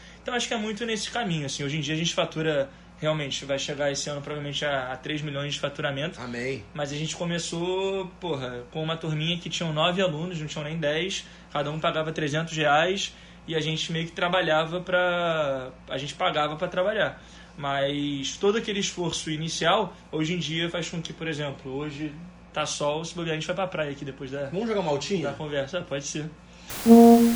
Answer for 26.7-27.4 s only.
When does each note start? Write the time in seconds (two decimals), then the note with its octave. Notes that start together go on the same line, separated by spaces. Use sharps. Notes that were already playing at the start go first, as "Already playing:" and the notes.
26.87 A#3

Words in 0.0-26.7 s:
Então acho que é muito nesse caminho. Assim, hoje em dia a gente fatura realmente vai chegar esse ano provavelmente a, a 3 milhões de faturamento. Amém. Mas a gente começou, porra, com uma turminha que tinham 9 alunos, não tinham nem 10, cada um pagava 300 reais e a gente meio que trabalhava para a gente pagava para trabalhar. Mas todo aquele esforço inicial, hoje em dia faz com que, por exemplo, hoje tá sol, se bobear a gente vai pra praia aqui depois da Vamos jogar maltinha? Da conversa, pode ser.